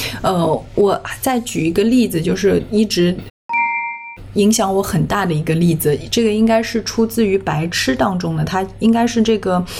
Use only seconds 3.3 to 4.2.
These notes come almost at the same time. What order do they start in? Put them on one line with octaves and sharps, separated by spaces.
A#5 D7 C7